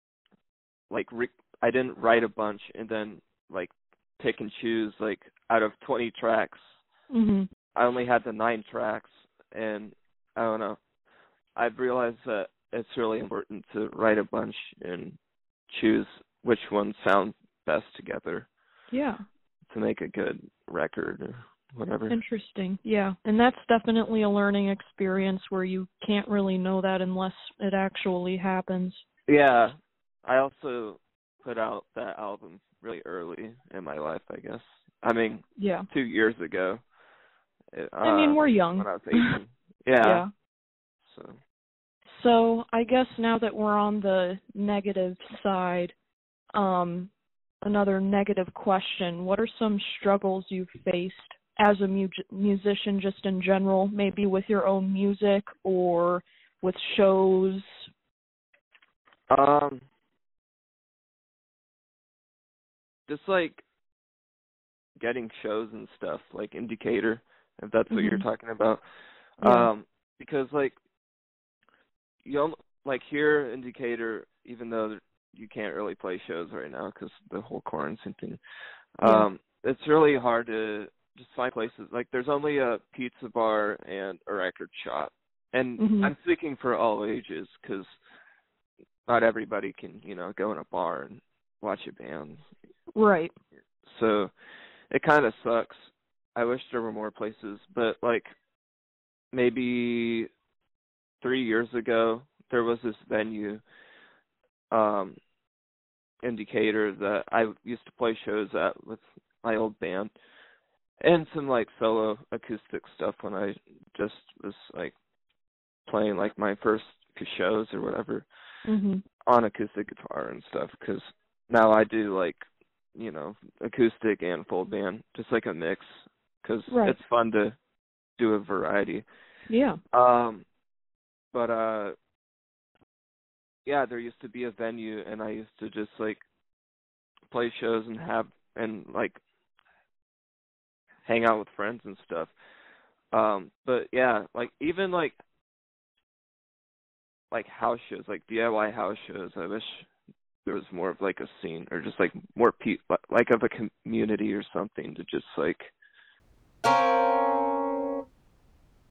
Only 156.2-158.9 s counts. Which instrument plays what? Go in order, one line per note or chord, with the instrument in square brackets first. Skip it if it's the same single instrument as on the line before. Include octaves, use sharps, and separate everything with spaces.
[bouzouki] C4 C#4 A#4 F5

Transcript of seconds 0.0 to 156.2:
like re- I didn't write a bunch and then like pick and choose like out of 20 tracks. Mhm. I only had the 9 tracks and I don't know. I've realized that it's really important to write a bunch and choose which ones sound best together Yeah. to make a good record. Whatever. Interesting. Yeah. And that's definitely a learning experience where you can't really know that unless it actually happens. Yeah. I also put out that album really early in my life, I guess. I mean, Yeah. 2 years ago. Uh, I mean, we're young. when I was 18. yeah. yeah. So, So I guess now that we're on the negative side, um, another negative question: What are some struggles you've faced as a mu- musician, just in general, maybe with your own music or with shows? um just like getting shows and stuff, like in Decatur, if that's what you're Mhm. talking about. Yeah. Um because like you like here in Decatur even though you can't really play shows right now cuz the whole quarantine thing. Yeah. Um it's really hard to just find places like there's only a pizza bar and a record shop. And Mhm. I'm speaking for all ages cuz not everybody can, you know, go in a bar and watch a band. Right. So it kind of sucks. I wish there were more places, but like maybe 3 years ago there was this venue um in Decatur that I used to play shows at with my old band and some like solo acoustic stuff when I just was like playing like my first shows or whatever Mhm. on acoustic guitar and stuff because now I do like you know acoustic and full band, just like a mix because Right. it's fun to do a variety. Yeah. Um, but uh, yeah, there used to be a venue, and I used to just like play shows and have and like hang out with friends and stuff. Um, but yeah, like even like like house shows, like DIY house shows. I wish there was more of like a scene or just like more pe like of a community or something to just like